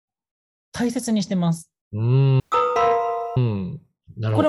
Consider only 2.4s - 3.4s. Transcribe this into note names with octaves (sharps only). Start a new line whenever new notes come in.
B4 A#5 D#6 E6
A#4 F5 B5 C6